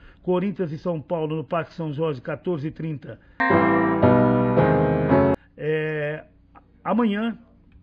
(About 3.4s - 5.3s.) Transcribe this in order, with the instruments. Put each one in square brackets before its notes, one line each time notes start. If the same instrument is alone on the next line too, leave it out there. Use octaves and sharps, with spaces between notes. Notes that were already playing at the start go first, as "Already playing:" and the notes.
Already playing: [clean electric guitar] A#3 C4
[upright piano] A1 A2 E3 G3
B1 B2 G3 B3 D#4
E2 C3 D#3 G#3 C4
F#2 C#3 F#3 A3 C#4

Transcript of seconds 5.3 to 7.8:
É, amanhã